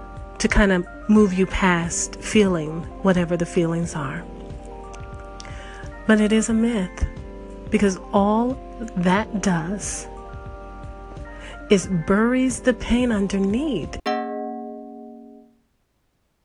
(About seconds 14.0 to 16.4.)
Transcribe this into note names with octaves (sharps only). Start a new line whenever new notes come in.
A#3 C#4 G#4 D#5 F#5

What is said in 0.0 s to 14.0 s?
to kind of move you past feeling whatever the feelings are. But it is a myth because all that does is buries the pain underneath.